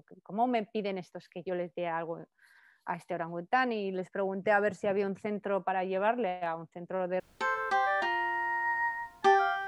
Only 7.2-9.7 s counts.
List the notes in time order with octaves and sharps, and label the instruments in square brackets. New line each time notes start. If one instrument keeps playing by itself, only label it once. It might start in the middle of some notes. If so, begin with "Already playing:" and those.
[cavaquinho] A4 [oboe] C5
[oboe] C5
[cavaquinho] G4 [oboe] C5
[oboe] D5
[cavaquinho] F4 [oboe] A#5
[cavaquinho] G4 [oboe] A5
[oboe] G5
F5